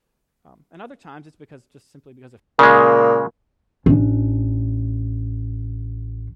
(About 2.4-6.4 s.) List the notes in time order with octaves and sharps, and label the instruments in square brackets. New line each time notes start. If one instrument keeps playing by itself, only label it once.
[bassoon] A#2 [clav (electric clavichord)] C#3 G#3
[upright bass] A1 D4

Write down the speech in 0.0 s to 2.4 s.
Um, and other times it's because just simply because of